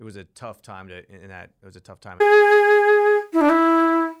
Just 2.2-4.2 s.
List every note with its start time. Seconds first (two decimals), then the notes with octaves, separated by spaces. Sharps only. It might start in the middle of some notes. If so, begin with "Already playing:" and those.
Already playing: G#4
3.33 E4
3.41 D4
3.49 E4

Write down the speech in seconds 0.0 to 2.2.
was a tough time to in that it was a tough time